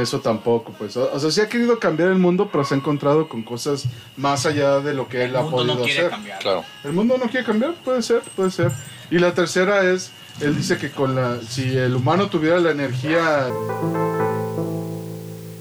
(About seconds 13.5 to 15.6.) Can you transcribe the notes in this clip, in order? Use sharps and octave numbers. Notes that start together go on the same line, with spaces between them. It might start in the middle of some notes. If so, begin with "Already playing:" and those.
Already playing: A2 E3 A4 C5
G4 B4
E3
A4 C5
A4
A2 G4 B4
E3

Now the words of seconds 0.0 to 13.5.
eso tampoco, pues. O o sea, sí ha querido cambiar el mundo, pero se ha encontrado con cosas más allá de lo que él El ha mundo podido no quiere hacer. cambiar. Claro. El mundo no quiere cambiar, puede ser, puede ser. Y la tercera es, él dice que con la, si el humano tuviera la energía